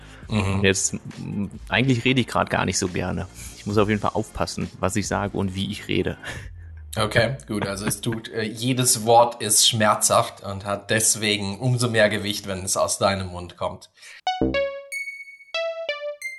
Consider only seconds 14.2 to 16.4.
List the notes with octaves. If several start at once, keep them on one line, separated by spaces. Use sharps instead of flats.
F#5
C2
C#5
C#7
E5
D5
C7